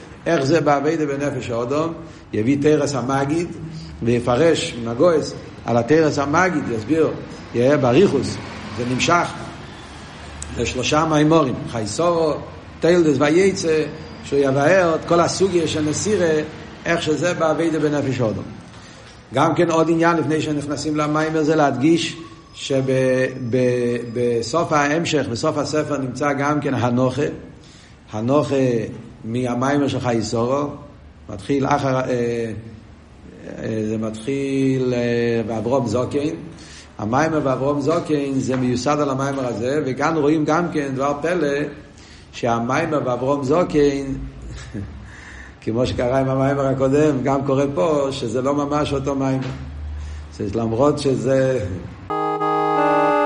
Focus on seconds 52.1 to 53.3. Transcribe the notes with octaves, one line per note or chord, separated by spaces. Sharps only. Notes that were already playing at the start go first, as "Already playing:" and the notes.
Already playing: D#3 G#4
D#3 G#4
D4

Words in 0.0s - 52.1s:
איך זה בעבודה בנפש האדם, יביא תורת המגיד, ויפרש מגויס על התורת המגיד, יסביר, יהיה באריכות, זה נמשך לשלושה מאמרים, חיי שרה, תולדות ויצא, שהוא יבהר את כל הסוגיה של נסירה, איך שזה בעבודה בנפש האדם. גם כן עוד עניין לפני שנכנסים למאמר הזה להדגיש שבסוף ההמשך, בסוף הספר נמצא גם כן הנחה, הנוכה מהמיימר של חייסורו, מתחיל אחר, אה, זה מתחיל באברום זוקין, המיימר באברום זוקין זה מיוסד על המיימר הזה, וכאן רואים גם כן דבר פלא, שהמיימר באברום זוקין, כמו שקרה עם המיימר הקודם, גם קורה פה, שזה לא ממש אותו מיימר. למרות שזה,